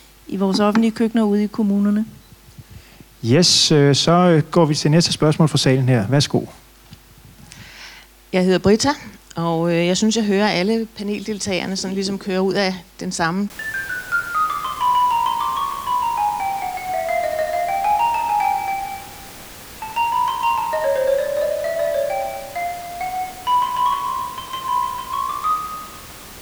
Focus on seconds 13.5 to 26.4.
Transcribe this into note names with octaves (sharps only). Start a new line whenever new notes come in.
A6
G6
F#6
F6
D#6
D6
C6
B5
B5
A#5
C6
D6
C#6
C6
B5
A#5
G#5
G5
F#5
F#5
E5
F5
D#5
D#5
F5
G5
G#5
A#5
A5
G#5
G5
G#5
G5
A5
A#5
B5
C6
A#5
A5
D#5
C#5
C5
C#5
D5
D5
D#5
E5
D5
C#5
G5
F5
F#5
B5
C6
B5
C#6
C6
C6
C6
B5
C6
C6
C#6
D6
D#6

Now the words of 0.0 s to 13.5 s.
i vores offentlige køkkener ude i kommunerne. Yes, øh, så går vi til næste spørgsmål fra salen her. Værsgo. Jeg hedder Britta, og øh, jeg synes, jeg hører alle paneldeltagerne sådan ligesom køre ud af den samme